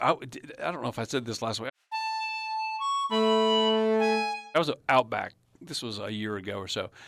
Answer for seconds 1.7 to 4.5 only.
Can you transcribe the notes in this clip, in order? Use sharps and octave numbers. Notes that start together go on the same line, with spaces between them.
A5
C#6
A3 B5
G#5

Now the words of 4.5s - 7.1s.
I was out back. This was a year ago or so.